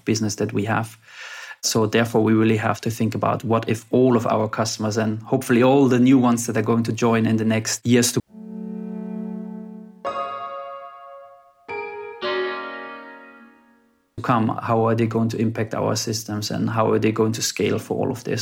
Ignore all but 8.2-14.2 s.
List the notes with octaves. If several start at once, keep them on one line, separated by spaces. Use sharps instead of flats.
F#3 A3
C#5 F5 D#6
G#4 A#4 D7
A#3 C#4 D#4 F#4 D5 C6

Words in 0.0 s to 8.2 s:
business that we have. So therefore, we really have to think about what if all of our customers and hopefully all the new ones that are going to join in the next years to